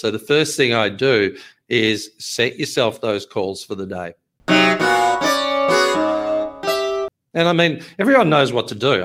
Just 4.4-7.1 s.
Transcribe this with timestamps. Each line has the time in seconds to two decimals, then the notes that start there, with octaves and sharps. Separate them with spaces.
4.48 C3 F#3 D#4
4.80 A#2 B3 F#4
5.21 C#4 D4 D5
5.68 B3 F#4 G#4
5.94 G#2
6.63 G4 E5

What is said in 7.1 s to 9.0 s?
And I mean, everyone knows what to do.